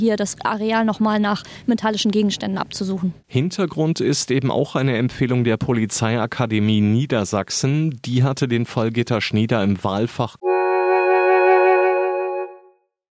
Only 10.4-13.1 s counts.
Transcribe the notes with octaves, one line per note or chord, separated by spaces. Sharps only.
F#4 A#4 C#5 G#5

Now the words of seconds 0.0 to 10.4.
hier das Areal nochmal nach metallischen Gegenständen abzusuchen. Hintergrund ist eben auch eine Empfehlung der Polizeiakademie Niedersachsen. Die hatte den Fall Gitter Schnieder im Wahlfach